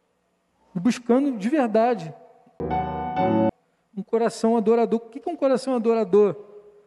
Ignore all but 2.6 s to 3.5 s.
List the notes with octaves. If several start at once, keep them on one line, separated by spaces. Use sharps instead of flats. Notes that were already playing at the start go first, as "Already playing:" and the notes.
Already playing: D#2 D#3 F#3 B3
F#5 A5
A2 F#3 C#4 F#5 A5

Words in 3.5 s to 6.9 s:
um coração adorador. O que é um coração adorador?